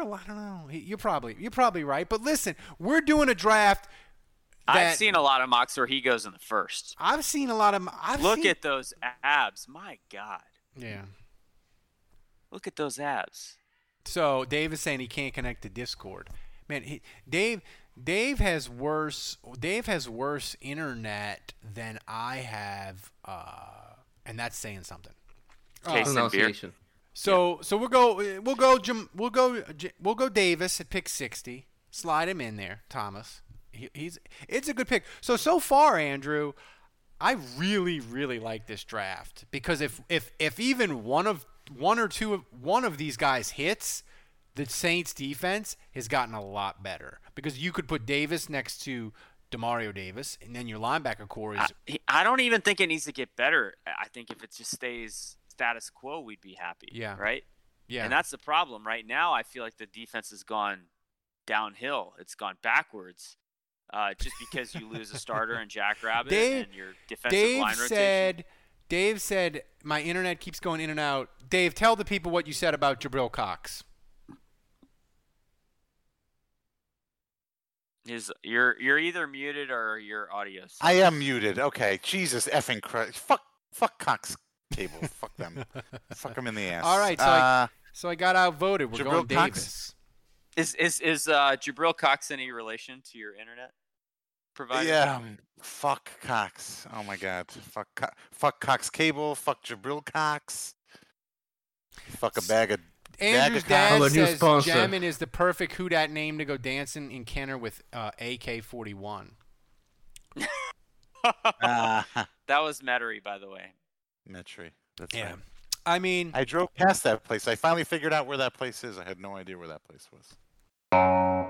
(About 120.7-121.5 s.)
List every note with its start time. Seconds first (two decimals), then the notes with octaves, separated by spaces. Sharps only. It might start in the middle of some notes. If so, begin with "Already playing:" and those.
120.92 F#2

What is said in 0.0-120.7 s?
a lot- I don't know. You're probably you're probably right. But listen, we're doing a draft. I've seen a lot of mocks where he goes in the first. I've seen a lot of. I've Look seen, at those abs. My God. yeah. Look at those abs. So Dave is saying he can't connect to Discord. Man, he, Dave Dave has worse Dave has worse internet than I have, uh, and that's saying something. Case in beer. Pronunciation. So so we'll go we'll go Jam- we'll go we'll go Davis at pick sixty. Slide him in there, Thomas. He, he's it's a good pick. So so far, Andrew, I really really like this draft because if if if even one of one or two of one of these guys hits, the Saints defense has gotten a lot better because you could put Davis next to Demario Davis, and then your linebacker core is. I, I don't even think it needs to get better. I think if it just stays status quo, we'd be happy. Yeah. Right. yeah. And that's the problem right now. I feel like the defense has gone downhill. It's gone backwards. Uh, just because you lose a starter and Jack Rabbit Dave- and your defensive Dave line rotation. said. Dave said my internet keeps going in and out. Dave, tell the people what you said about Jabril Cox. Is you're you're either muted or your audio. I am muted. Okay, Jesus effing Christ! Fuck, fuck Cox Cable. fuck them. fuck them in the ass. All right, so I- uh, So I got outvoted. We're Jabril going Cox? Davis. Is is is uh, Jabril Cox any relation to your internet provider? yeah, um, fuck Cox. Oh my God, fuck, Co- fuck Cox Cable. Fuck Jabril Cox. Fuck a bag of. Andrew's Bag dad of Our says sponsor. Jammin is the perfect who dat name to go dancing in Kenner with uh, AK-41. Ah, That was Metairie, by the way. Metry. That's Yeah. right. I mean, I drove past that place. I finally figured out where that place is. I had no idea where that place was.